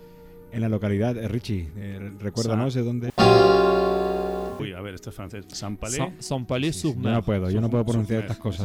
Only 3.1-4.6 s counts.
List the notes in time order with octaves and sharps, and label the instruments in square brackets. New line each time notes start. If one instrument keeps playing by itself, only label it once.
[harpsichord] B1 C#4 F4 G4